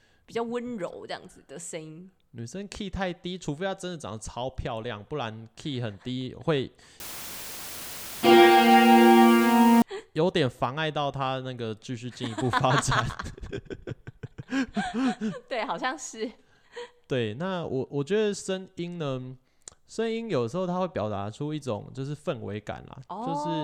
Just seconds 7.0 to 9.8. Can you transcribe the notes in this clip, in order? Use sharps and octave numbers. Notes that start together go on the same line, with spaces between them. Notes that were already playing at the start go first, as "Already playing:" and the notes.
A#3 F4 A#4 B4 G5
B3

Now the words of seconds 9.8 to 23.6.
有点妨碍到她那个继续进一步发展。对，好像是。对，那我我觉得声音呢，声音有时候它会表达出一种就是氛围感啦，哦，就是